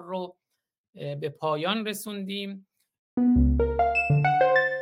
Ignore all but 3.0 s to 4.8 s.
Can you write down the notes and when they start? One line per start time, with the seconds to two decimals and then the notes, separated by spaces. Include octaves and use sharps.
3.17 B3
3.36 C#2
3.60 A#4
3.79 F5
3.95 E7
4.10 D3
4.25 F#5
4.41 C5
4.56 A6